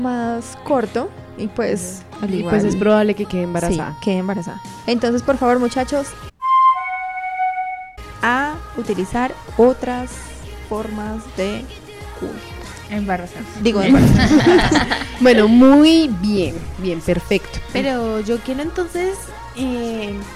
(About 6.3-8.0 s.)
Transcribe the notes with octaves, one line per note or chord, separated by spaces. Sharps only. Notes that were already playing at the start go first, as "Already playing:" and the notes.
C6
F#5